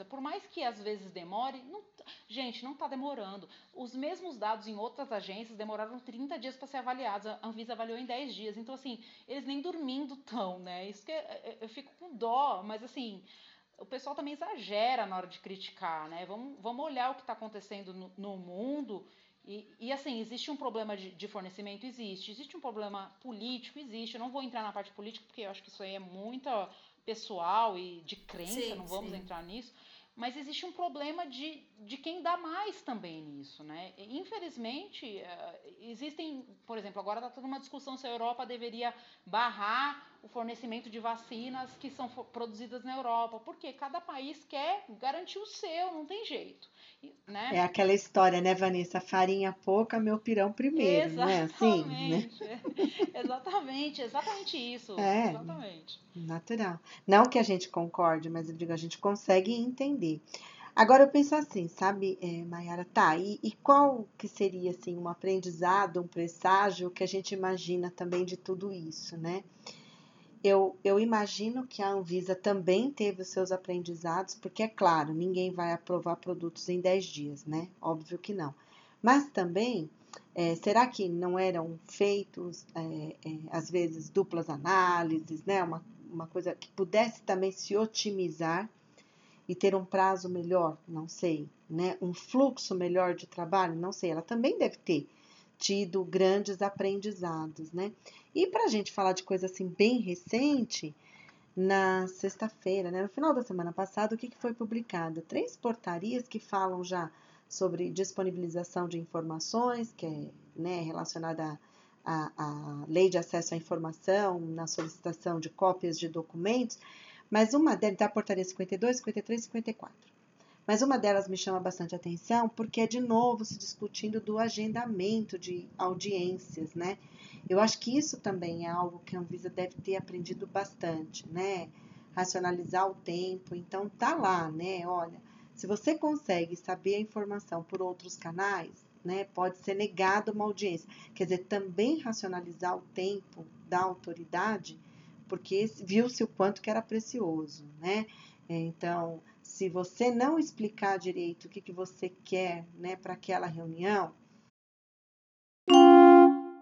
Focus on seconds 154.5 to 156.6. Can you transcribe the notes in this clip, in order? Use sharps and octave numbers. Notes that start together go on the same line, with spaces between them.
C#4 F4 G5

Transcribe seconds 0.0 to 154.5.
Por mais que às vezes demore, não, gente, não está demorando. Os mesmos dados em outras agências demoraram 30 dias para ser avaliados. A Anvisa avaliou em 10 dias. Então, assim, eles nem dormindo estão, né? Isso que eu fico com dó, mas assim o pessoal também exagera na hora de criticar, né? Vamos, vamos olhar o que está acontecendo no, no mundo e, e, assim, existe um problema de, de, fornecimento? Existe. Existe um problema político? Existe. Eu não vou entrar na parte política, porque eu acho que isso aí é muito pessoal e de crença, sim, não vamos sim. entrar nisso. Mas existe um problema de, de quem dá mais também nisso, né? Infelizmente, uh, existem, por exemplo, agora está toda uma discussão se a Europa deveria barrar o fornecimento de vacinas que são produzidas na Europa, porque cada país quer garantir o seu, não tem jeito. Né? É aquela história, né, Vanessa? Farinha pouca, meu pirão primeiro, exatamente, não é assim? Né? exatamente, exatamente isso. É, exatamente. Natural. Não que a gente concorde, mas eu digo, a gente consegue entender. Agora eu penso assim, sabe, é, Mayara, tá, e, e, qual que seria, assim, um aprendizado, um presságio que a gente imagina também de tudo isso, né? Eu, eu imagino que a Anvisa também teve os seus aprendizados, porque é claro, ninguém vai aprovar produtos em 10 dias, né? Óbvio que não. Mas também, é, será que não eram feitos, é, é, às vezes, duplas análises, né? Uma, uma coisa que pudesse também se otimizar e ter um prazo melhor? Não sei, né? Um fluxo melhor de trabalho? Não sei. Ela também deve ter tido grandes aprendizados, né? E para a gente falar de coisa assim bem recente, na sexta-feira, né, no final da semana passada, o que, que foi publicado? Três portarias que falam já sobre disponibilização de informações, que é né, relacionada à, à lei de acesso à informação, na solicitação de cópias de documentos, mas uma delas, da portaria 52, 53 e 54. Mas uma delas me chama bastante atenção porque é de novo se discutindo do agendamento de audiências, né? Eu acho que isso também é algo que a Anvisa deve ter aprendido bastante, né? Racionalizar o tempo. Então tá lá, né? Olha, se você consegue saber a informação por outros canais, né, pode ser negado uma audiência. Quer dizer, também racionalizar o tempo da autoridade, porque viu-se o quanto que era precioso, né? Então, se você não explicar direito o que, que você quer né, para aquela reunião,